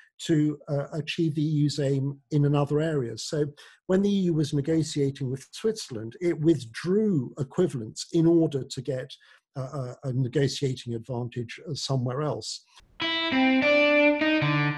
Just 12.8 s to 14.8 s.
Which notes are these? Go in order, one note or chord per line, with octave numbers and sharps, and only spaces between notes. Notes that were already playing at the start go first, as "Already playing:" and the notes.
E4
C4
D4
D#4
D3